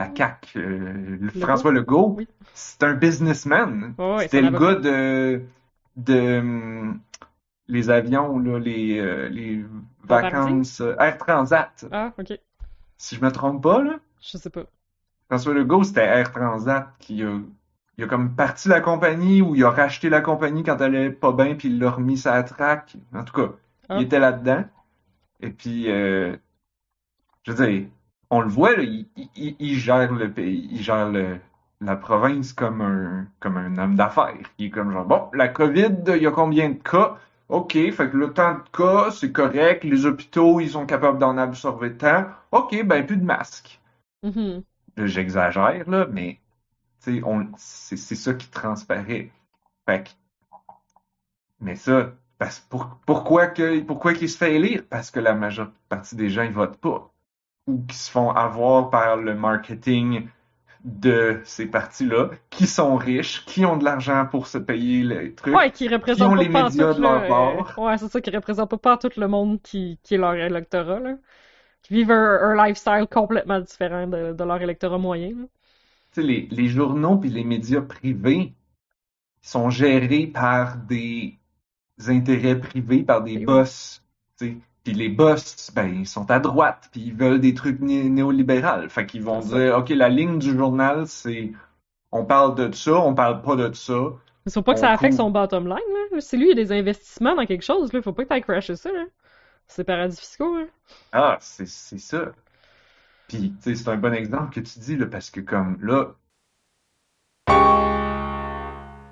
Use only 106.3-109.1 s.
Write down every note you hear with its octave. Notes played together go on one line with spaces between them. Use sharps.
C#2 G#3 G4 C#6